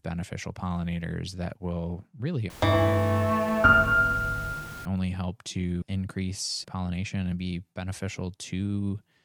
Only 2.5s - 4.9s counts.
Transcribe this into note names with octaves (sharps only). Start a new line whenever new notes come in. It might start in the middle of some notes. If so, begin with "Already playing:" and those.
G2 E3 A3 D4
D1 G#1 C4 F6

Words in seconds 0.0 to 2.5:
beneficial pollinators that will really